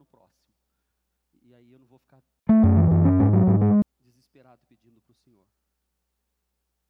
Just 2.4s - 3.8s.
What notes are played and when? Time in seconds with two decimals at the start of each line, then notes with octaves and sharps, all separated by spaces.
2.49 A3
2.63 F#2
2.77 E3
2.91 F#2
3.05 C#4
3.20 G#2
3.33 F#3
3.47 G#2
3.61 G#3